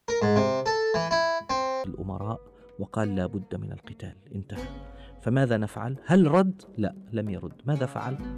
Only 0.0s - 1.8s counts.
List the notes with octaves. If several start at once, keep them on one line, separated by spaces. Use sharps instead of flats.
A#4
G#2
C3
A4
E3
E4
C4